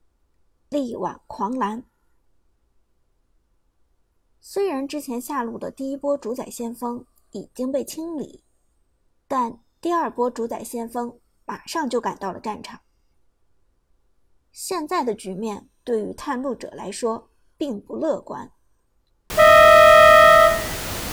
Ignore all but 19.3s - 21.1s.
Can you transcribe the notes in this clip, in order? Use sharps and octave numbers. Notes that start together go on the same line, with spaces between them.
D#5 E5